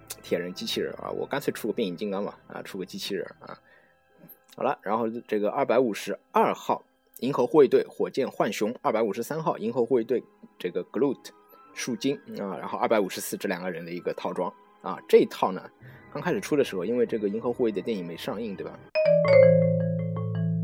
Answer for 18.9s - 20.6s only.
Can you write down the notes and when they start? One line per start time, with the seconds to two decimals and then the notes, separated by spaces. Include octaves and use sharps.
18.95 D#5
19.05 E3 D5
19.25 A2 C#5
19.33 C5
19.43 E3
19.62 A2
19.80 E3
19.99 A2
20.17 A2
20.35 E3